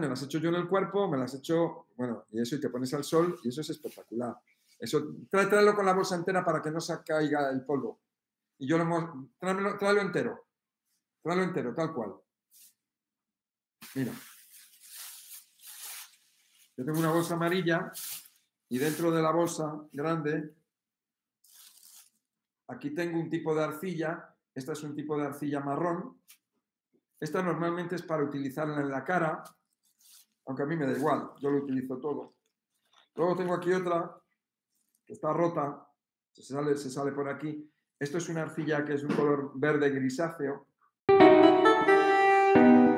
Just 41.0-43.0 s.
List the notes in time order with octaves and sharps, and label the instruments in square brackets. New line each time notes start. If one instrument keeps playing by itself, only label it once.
[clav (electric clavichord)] G4
[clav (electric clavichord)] D#4 F#4 [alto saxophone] E4
[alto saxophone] E4
A4
G4
[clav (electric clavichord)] B3 D#4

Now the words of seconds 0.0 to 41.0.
me las he hecho yo en el cuerpo, me las he hecho, bueno, y eso, y te pones al sol, y eso es espectacular. Eso, tráelo con la bolsa entera para que no se caiga el polvo. Y yo lo tráelo, tráelo entero. Tráelo entero, tal cual. Mira. Yo tengo una bolsa amarilla y dentro de la bolsa grande, aquí tengo un tipo de arcilla esta es un tipo de arcilla marrón. Esta normalmente es para utilizarla en la cara, aunque a mí me da igual, yo lo utilizo todo. Luego tengo aquí otra que está rota, se sale, se sale por aquí. Esto es una arcilla que es un color verde grisáceo.